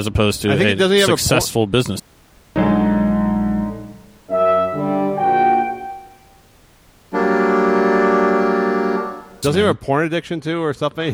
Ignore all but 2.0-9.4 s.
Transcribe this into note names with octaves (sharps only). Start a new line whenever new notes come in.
A#1 D3 F#3 G#3 D#4
F#2 E5
D3 G3
A#1 F#4 G5
F#3 G3 A#3 D4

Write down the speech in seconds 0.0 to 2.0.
as opposed to I think a doesn't he have a por- successful business.